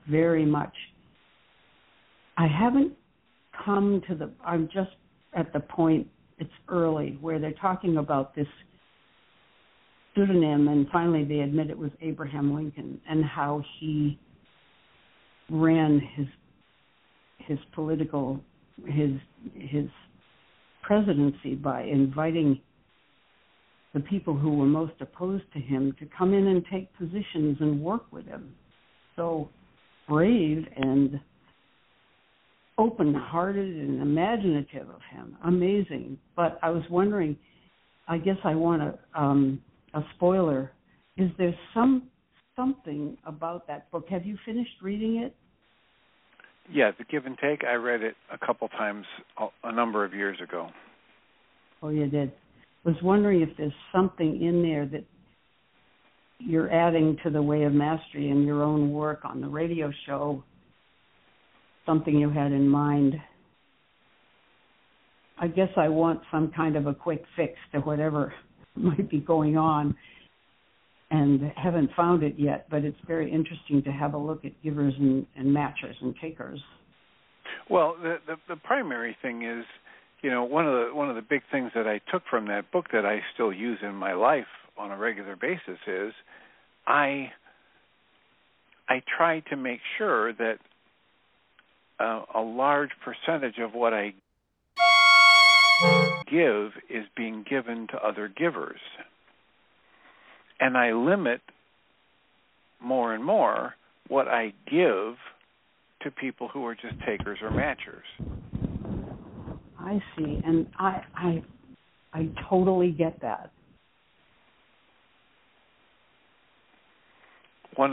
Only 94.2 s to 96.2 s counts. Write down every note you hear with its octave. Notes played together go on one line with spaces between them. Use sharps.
F5 C#6
D3 D#3 F3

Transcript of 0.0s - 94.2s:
very much. I haven't come to the, I'm just at the point, it's early, where they're talking about this pseudonym and finally they admit it was Abraham Lincoln and how he ran his his political his his presidency by inviting the people who were most opposed to him to come in and take positions and work with him. So brave and open-hearted and imaginative of him. Amazing. But I was wondering, I guess I want to um, a spoiler. Is there some something about that book? Have you finished reading it? Yeah, The Give and Take. I read it a couple times a number of years ago. Oh, you did. Was wondering if there's something in there that you're adding to the way of mastery in your own work on the radio show, something you had in mind. I guess I want some kind of a quick fix to whatever might be going on and haven't found it yet, but it's very interesting to have a look at givers and, and matchers and takers. Well, the, the the primary thing is, you know, one of the one of the big things that I took from that book that I still use in my life on a regular basis is I I try to make sure that uh, a large percentage of what I